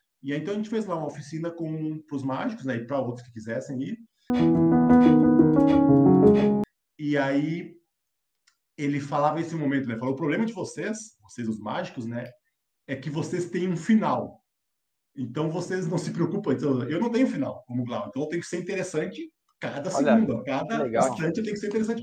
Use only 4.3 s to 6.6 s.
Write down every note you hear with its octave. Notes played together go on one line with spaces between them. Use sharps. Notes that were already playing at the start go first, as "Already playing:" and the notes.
Already playing: B3
E3
E3
B3
B3
D#3
B3
D#3
C#4
C#4
C#3
F#3
G#3
G#3